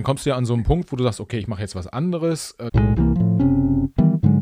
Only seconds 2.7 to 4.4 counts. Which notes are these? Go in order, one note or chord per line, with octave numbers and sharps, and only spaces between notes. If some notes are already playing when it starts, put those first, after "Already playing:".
B1 A2 D#3 G#3
C2 E3 F3 A#3
A2 F3
F#1 C3 C#4
D#3 E3 G3 B3
G#2 D3 F#3 G#3